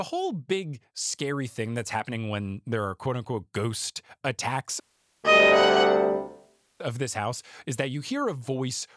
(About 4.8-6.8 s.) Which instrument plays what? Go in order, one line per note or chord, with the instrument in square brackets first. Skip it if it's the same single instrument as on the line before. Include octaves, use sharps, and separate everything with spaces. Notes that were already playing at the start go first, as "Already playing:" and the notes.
[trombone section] D2 C3 G3 [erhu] D#5
[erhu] F#5